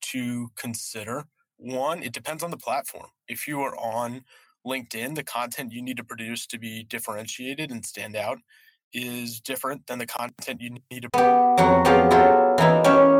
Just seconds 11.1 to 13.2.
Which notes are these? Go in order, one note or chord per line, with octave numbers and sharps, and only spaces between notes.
B3 G4
F2 F#3 F#4 F#5
F3 B3 G4 G#4 F5
F#3 E4 F4 G4 A4
E3 A#3 D#4 E4
C#4 G4 C#5 E5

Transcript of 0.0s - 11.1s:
to consider. One, it depends on the platform. If you are on LinkedIn, the content you need to produce to be differentiated and stand out is different than the content you need to